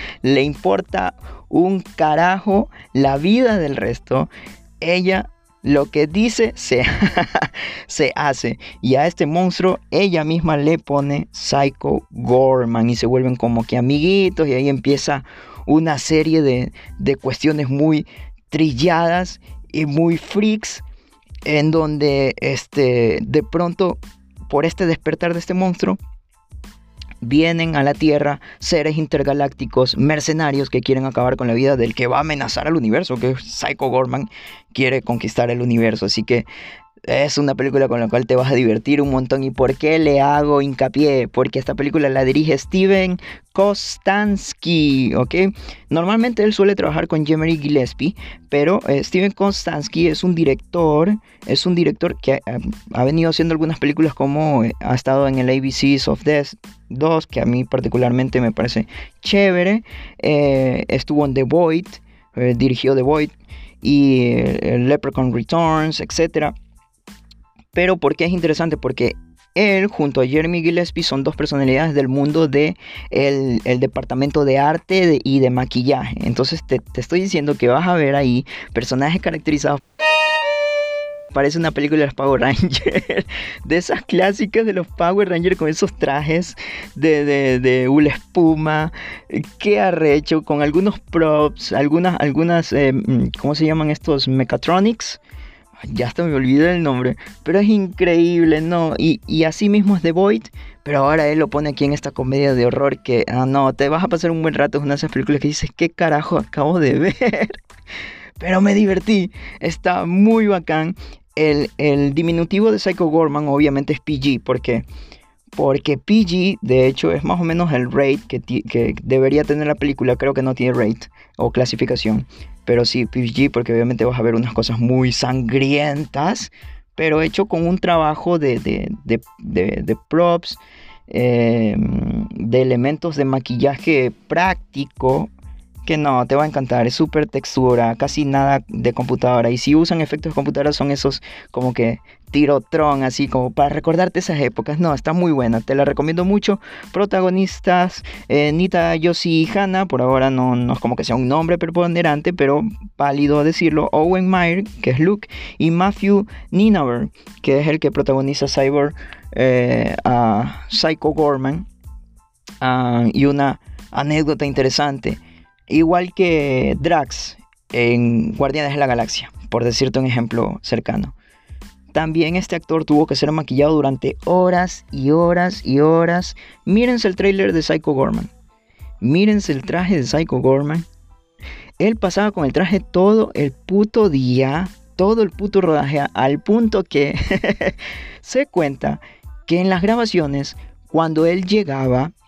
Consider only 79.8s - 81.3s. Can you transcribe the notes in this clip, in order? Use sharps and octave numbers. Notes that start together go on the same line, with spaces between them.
D#5 A#5
D5